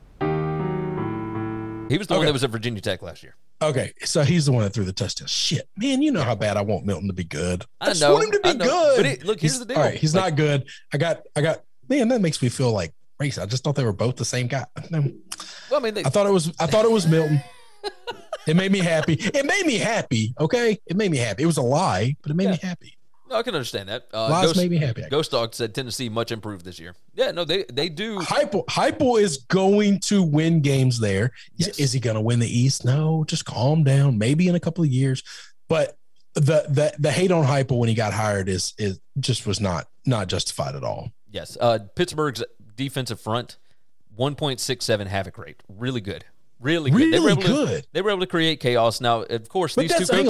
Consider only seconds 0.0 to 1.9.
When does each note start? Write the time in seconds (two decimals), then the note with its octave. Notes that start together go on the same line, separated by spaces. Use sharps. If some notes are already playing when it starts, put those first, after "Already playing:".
0.21 D#2 D#4 G4
0.60 F#3
0.97 A2
1.35 A2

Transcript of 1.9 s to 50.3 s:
He was the okay. one that was at Virginia Tech last year. Okay, so he's the one that threw the touchdown. Shit, man, you know how bad I want Milton to be good. I, I know, want him to be good. But it, look, here's he's, the deal. All right, he's like, not good. I got, I got. Man, that makes me feel like race. I just thought they were both the same guy. well, I mean, they, I thought it was. I thought it was Milton. it made me happy. It made me happy. Okay, it made me happy. It was a lie, but it made yeah. me happy. No, I can understand that. Uh, Lies Ghost, made me happy. Ghost Dog said Tennessee much improved this year. Yeah, no, they they do. Heupel, Heupel is going to win games there. Yes. Is he going to win the East? No, just calm down. Maybe in a couple of years, but the the the hate on Heupel when he got hired is is just was not not justified at all. Yes, uh, Pittsburgh's defensive front, one point six seven havoc rate, really good. Really good. Really they were able good. To, they were able to create chaos. Now, of course, but these two coaches.